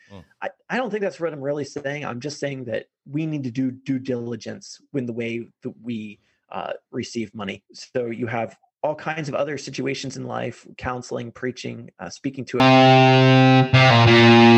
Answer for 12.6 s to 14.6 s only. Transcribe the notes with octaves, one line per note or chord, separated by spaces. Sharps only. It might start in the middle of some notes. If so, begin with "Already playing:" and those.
Already playing: C3
C3
A#2
A#2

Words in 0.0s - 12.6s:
Mm. I, I don't think that's what i'm really saying. I'm just saying that we need to do due diligence when the way that we uh, receive money. So you have all kinds of other situations in life counseling preaching uh, speaking to